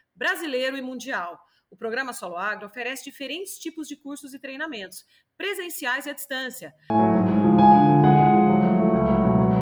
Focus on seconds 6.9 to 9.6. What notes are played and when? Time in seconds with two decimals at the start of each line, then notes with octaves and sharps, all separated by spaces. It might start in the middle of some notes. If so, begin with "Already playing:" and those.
Already playing: A2 A3 G#5
6.99 F#3
7.14 G#2
7.29 G#3
7.44 F3
7.58 F3 G#5
7.74 D3
7.89 D3
8.04 G#3 F#5
8.19 G#3
8.34 F3
8.49 F#3
8.64 A3
8.79 A3
8.93 C#2
9.09 F#3
9.24 B2
9.39 F#3